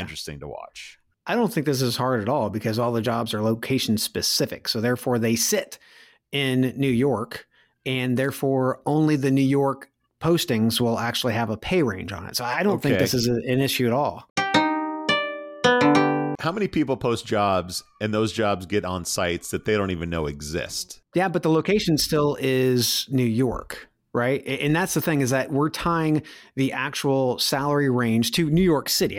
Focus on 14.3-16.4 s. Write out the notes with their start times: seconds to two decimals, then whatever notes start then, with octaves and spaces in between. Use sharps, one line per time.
14.37 G4
14.54 D#4
15.09 D5
15.64 B3
15.81 D3
15.95 G4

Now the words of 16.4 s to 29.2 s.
How many people post jobs and those jobs get on sites that they don't even know exist? Yeah, but the location still is New York right? And that's the thing is that we're tying the actual salary range to New York City.